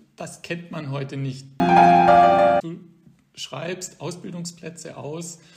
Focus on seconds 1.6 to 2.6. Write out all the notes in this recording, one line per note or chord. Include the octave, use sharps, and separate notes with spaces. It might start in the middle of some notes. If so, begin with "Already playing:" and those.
Already playing: C2 C3 F3 F5 G#5
G5
F5 G#5
D5 F5
D5
D5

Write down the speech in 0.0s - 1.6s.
Das kennt man heute nicht.